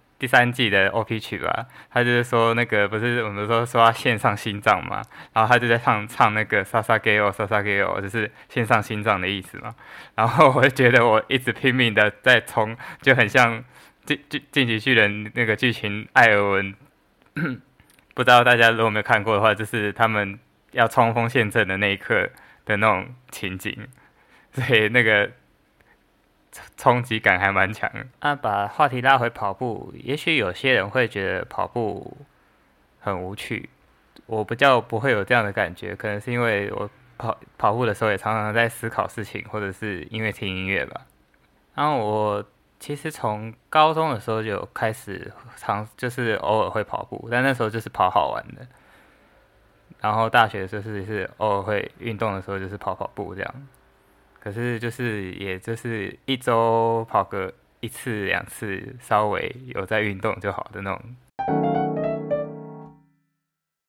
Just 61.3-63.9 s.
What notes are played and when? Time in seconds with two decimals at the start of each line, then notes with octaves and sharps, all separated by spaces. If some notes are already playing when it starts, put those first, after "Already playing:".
61.39 G5
61.48 D#3 F#3 A3 C#4 F#5
61.63 F5
61.75 F#5
61.97 D#5
62.04 E5
62.31 D5